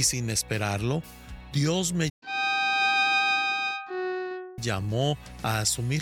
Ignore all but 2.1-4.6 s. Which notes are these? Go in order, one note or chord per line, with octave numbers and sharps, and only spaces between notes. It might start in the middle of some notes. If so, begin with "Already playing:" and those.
G5 D#6
F#4